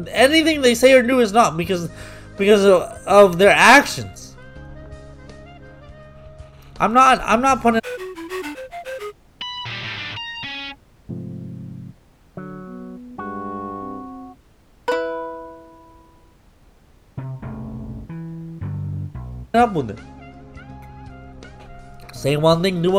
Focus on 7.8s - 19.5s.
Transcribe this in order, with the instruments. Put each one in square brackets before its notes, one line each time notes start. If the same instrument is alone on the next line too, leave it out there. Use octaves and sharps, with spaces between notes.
[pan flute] B4
F#4
E4
F#4
D4
C5
F5
C5
G#4
[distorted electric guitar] B5
A#2 G3
A2 G3
G#2 D4
A#5
C#4
[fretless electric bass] G#2 C3 F3 A3
[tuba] D3 [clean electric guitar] F#3
[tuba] B3
[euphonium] G2 [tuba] G#3 [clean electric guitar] F#4
[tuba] C4
[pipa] E4 B4
[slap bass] C3
E1 A1 C3 A3
E3
G2 D3 F#3
B1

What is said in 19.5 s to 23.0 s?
up with it. Say one thing, do